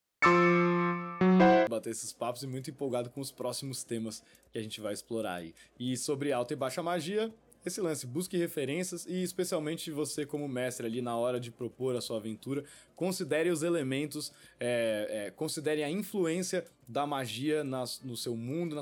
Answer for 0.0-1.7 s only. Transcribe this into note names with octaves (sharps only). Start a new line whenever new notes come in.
F3 C6 D6 E6 A6 C#7
F#3
E4 C5 E5 F#5